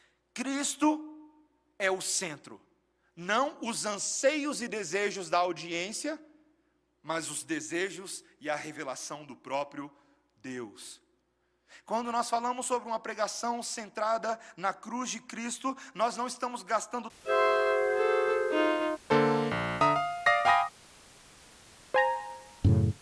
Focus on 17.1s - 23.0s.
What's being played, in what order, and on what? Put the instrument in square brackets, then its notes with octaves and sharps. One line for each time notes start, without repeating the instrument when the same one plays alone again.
[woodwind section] F#4 G#4 C5 [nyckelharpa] E5 C6
[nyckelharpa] A4
D#4 F4
[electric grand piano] D3 A#3 A4 C5
A#1
D3 E5 A#5 D#6
F5
D5 F5 D6 D#6 A#6 C7
F5 G5 G#5 B5 D#6 A#6
[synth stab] C5 G#5 A#5
[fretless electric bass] F#2 A2 C#3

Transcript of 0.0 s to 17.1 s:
Cristo é o centro, não os anseios e desejos da audiência, mas os desejos e a revelação do próprio Deus. Quando nós falamos sobre uma pregação centrada na cruz de Cristo, nós não estamos gastando